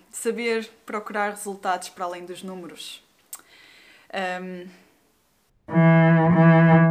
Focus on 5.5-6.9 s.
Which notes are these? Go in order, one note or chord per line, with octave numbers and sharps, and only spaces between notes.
E3
E3